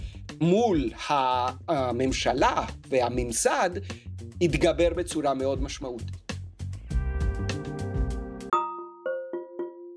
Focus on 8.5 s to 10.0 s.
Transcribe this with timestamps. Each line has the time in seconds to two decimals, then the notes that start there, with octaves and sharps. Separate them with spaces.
8.53 F4 A#5 D#6
8.79 F4
9.06 C5
9.33 F4
9.59 F4